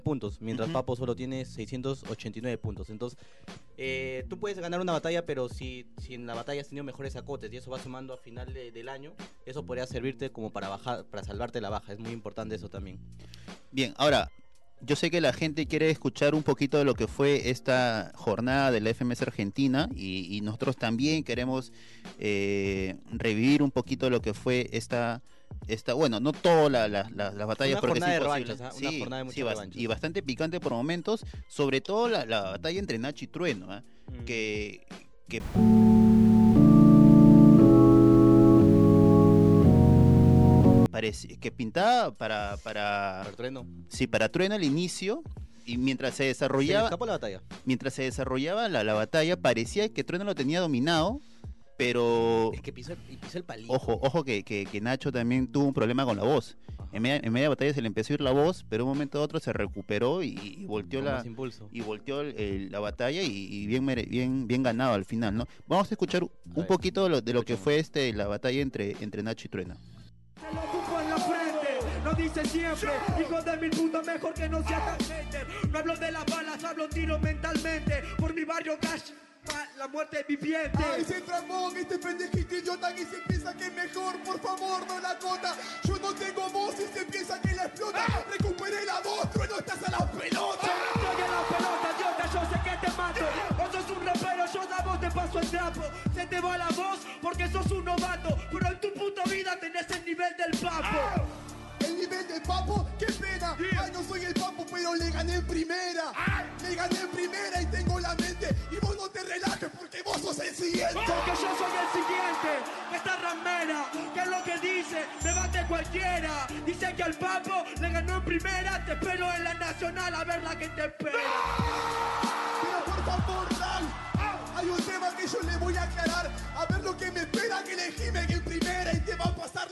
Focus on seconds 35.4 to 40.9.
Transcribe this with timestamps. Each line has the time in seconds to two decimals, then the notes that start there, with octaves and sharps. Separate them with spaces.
35.55 A2 F#3 A3
36.56 C#3 E3 A3 D4
37.59 B2 G#3 C#4 E4
38.60 G#2 E3 G#3 C#4
39.63 F2 C3 D#3 F#3 A#3
40.64 A#2 F#3 A#3 C#4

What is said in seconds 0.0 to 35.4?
puntos, mientras. Papo solo tiene 689 puntos. Entonces, eh, tú puedes ganar una batalla, pero si, si en la batalla has tenido mejores acotes y eso va sumando a final de- del año, eso podría servirte como para bajar, para salvarte la baja. Es muy importante eso también. Bien, ahora, yo sé que la gente quiere escuchar un poquito de lo que fue esta jornada de la FMS Argentina y, y nosotros también queremos eh, revivir un poquito lo que fue esta, esta bueno, no todas la- la- la- las batallas porque jornada es de revanchas, ¿ah? Una jornada de revanchas. y bastante picante por momentos, sobre todo la, la batalla entre Nacho y Trueno, ¿ah? Mm. que, que,